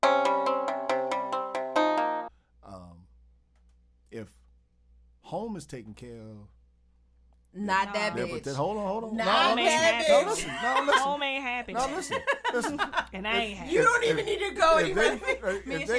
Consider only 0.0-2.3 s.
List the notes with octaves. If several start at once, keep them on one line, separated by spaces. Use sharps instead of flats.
C3 C#4
G3
C4
C3
C3
G3
C4
C3
F3 D#4
A#3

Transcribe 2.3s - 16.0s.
um, if home is taken care of Not that bitch. yeah, but then hold on, hold on. Not no, Home ain't that happy. no, listen, no, listen. home ain't happy No, listen, listen. and I ain't happy You don't even need to go if they, if Me they